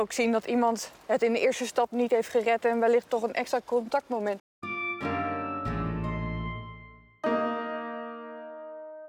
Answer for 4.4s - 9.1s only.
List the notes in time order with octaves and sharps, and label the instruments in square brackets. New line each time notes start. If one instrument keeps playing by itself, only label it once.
[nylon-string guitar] F4 [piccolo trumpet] D6
[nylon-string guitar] F#2 C#4 D#4 [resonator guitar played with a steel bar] D3 G3 A#3 [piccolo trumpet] E6
[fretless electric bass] A1 A#2 [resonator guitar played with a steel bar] D3 G#3 A3
[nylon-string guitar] D#5 [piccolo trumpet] C6
[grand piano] A#3 D#5 [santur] D#4